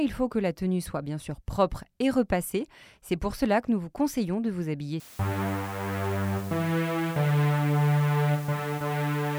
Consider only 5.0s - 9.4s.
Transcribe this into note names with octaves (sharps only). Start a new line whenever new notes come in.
G2
E3
D3
D3
D3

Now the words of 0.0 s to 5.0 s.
il faut que la tenue soit bien sûr propre et repassée. C'est pour cela que nous vous conseillons de vous habiller